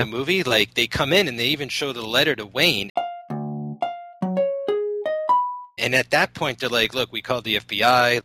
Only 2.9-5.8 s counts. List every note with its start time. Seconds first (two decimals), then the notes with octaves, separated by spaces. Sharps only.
2.97 F5
3.30 D2
3.82 F5
4.22 F#3
4.37 C#5
4.68 G#4
5.06 D#5
5.29 B5